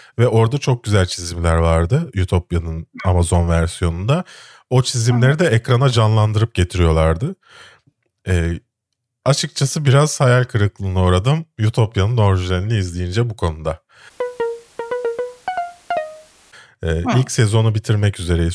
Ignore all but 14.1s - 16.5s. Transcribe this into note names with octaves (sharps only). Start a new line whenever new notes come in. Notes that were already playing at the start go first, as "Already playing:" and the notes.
B4
A#4
A#4
B4
A#4
B4
F#5
F5
F5
D#5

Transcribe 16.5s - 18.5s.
Ee, ilk sezonu bitirmek üzereyiz.